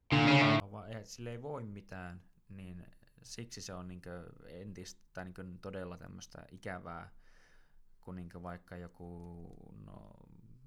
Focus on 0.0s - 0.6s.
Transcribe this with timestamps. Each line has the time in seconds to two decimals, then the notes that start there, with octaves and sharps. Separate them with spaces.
0.12 A#2 D3
0.27 C#3
0.41 A2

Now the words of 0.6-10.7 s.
on vaan, että sille ei voi mitään, niin siksi se on niin entistä niin todella tämmöistä ikävää, kun niin vaikka joku no,